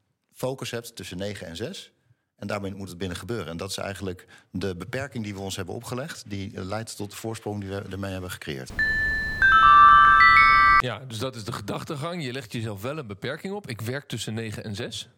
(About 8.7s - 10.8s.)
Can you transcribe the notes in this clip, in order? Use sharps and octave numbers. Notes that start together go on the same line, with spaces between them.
A6
G6
E6
D6
D6
E6
G6
B6
C#7